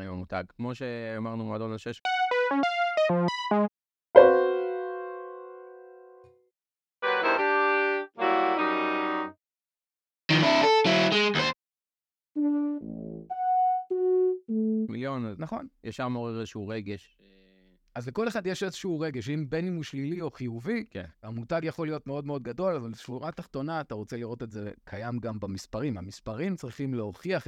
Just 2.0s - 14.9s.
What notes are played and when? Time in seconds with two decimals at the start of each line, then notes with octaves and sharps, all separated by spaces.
2.05 F#5
2.31 B4
2.51 C#4
2.63 F5
2.97 D#5
3.09 F3
3.28 B5
3.51 G#3
4.15 F#4 B4 C5 F5
7.03 A#2 F#3 G4 B4
7.22 E2 G2 D#4 E4 A#4 C5
7.37 D4 G4
8.18 A#2 F#3 G3 A#3 E4 F#4
8.56 F#2 G3 D#4
10.30 D#3 F3
10.42 D4 E4
10.63 A4
10.86 F#3 E4
11.12 G#3
11.35 D#2 C5
12.36 D4
12.81 A1
13.30 F#5
13.91 F#4
14.49 A3